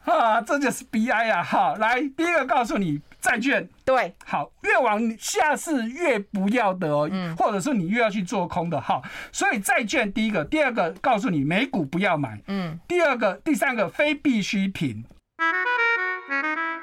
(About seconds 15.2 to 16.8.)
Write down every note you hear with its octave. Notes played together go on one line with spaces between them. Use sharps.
E4
F#4
B4
A#4
F#4
C#4
D#4
E4